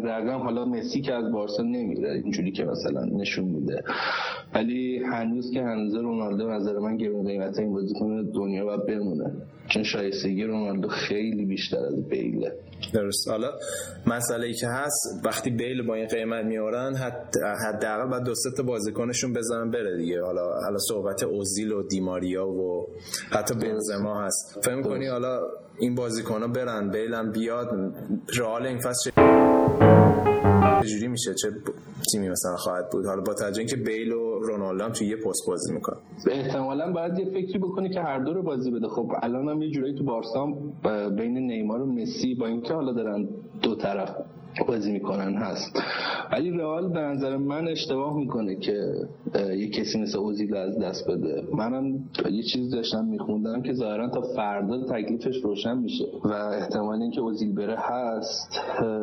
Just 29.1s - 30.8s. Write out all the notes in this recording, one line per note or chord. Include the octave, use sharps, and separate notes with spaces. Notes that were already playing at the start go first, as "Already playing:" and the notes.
C4 D4 E4 G#4 A4 C5
G#2 E3 A3 C#4 F#5
G#4
G2
G4 D#5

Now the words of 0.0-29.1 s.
رقم حالا مسی که از بارسا نمیره اینجوری که مثلا نشون میده. ولی هنوز که هنوز رونالدو نظر من گرون قیمت این بازیکن دنیا باید بمونه. چون شایستگی رونالدو خیلی بیشتر از بیله. درست. حالا مسئله ای که هست وقتی بیل با این قیمت میارن حداقل بعد دو تا بازیکنشون بزنن بره دیگه. حالا حالا صحبت اوزیل و دیماریا و حتی بنزما هست. فهم کنی حالا این بازیکن‌ها برن بیل بیاد رئال این فصل